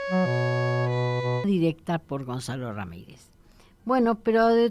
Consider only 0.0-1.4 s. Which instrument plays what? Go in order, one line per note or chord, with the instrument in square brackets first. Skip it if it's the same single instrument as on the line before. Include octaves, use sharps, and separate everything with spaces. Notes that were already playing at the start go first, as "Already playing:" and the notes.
Already playing: [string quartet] C#5
[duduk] F#3
B2
[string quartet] B4
[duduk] B2